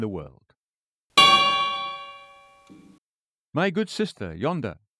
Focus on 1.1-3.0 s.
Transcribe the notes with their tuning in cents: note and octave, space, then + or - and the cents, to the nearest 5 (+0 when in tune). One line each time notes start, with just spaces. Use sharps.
C#5 +20 G5 +0 C#6 +40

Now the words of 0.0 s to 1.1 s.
the world.